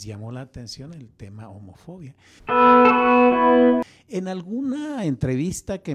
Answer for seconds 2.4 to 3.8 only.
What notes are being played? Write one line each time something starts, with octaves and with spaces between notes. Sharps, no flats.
B3 A4
A4
B3 F#4
B3 E4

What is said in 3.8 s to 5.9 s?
En alguna entrevista que